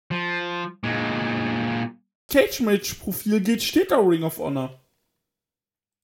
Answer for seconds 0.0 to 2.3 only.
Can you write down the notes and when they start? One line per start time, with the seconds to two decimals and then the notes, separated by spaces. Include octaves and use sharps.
0.11 F3
0.84 A#2 G#3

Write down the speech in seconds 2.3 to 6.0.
Cage-Match-Profil geht, steht da Ring of Honor.